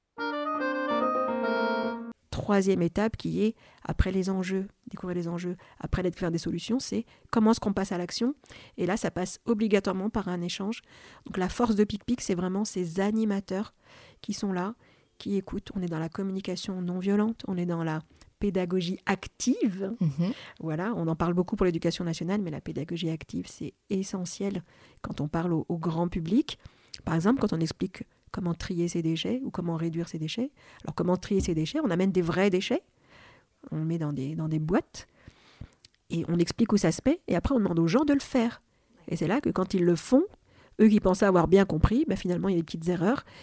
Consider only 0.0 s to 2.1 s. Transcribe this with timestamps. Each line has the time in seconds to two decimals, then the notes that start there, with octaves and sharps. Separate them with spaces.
0.18 D4 A#4
0.32 D5
0.45 D#5
0.55 D4
0.59 C4 C5
0.73 C5
0.87 A#3 D5
1.01 C4 D#5
1.15 C4
1.28 A#3
1.42 A3 A#4
1.56 A3
1.83 A#3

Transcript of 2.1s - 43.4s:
troisième étape qui est, après les enjeux, découvrir les enjeux, après la découverte des solutions, c'est comment est-ce qu'on passe à l'action. Et là, ça passe obligatoirement par un échange. Donc la force de PicPic, c'est vraiment ces animateurs qui sont là, qui écoutent. On est dans la communication non violente, on est dans la pédagogie active. Mhm. Voilà, on en parle beaucoup pour l'éducation nationale, mais la pédagogie active, c'est essentiel quand on parle au grand public. Par exemple, quand on explique comment trier ses déchets ou comment réduire ses déchets. Alors comment trier ses déchets On amène des vrais déchets, on met dans des, boîtes et on explique où ça se met et après on demande aux gens de le faire. Et c'est là que quand ils le font, eux qui pensaient avoir bien compris, ben finalement il y a des petites erreurs